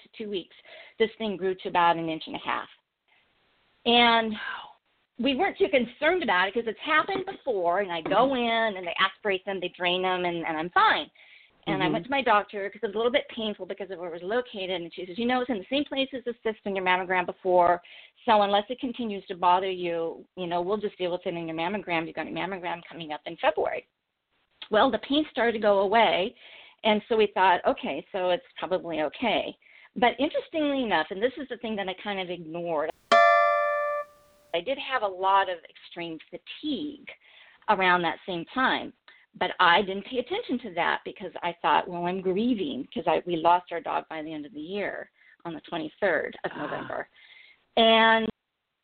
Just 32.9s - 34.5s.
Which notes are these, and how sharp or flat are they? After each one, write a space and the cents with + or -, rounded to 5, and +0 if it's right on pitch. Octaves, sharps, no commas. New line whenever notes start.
D5 +0 F5 -40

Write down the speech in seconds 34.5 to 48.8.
I did have a lot of extreme fatigue around that same time but I didn't pay attention to that because I thought, well, I'm grieving because I we lost our dog by the end of the year on the 23rd of ah. November, and